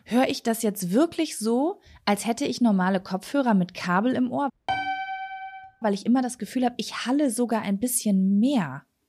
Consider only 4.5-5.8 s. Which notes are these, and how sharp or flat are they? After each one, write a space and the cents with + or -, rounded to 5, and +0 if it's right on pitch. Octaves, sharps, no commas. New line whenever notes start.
G5 -40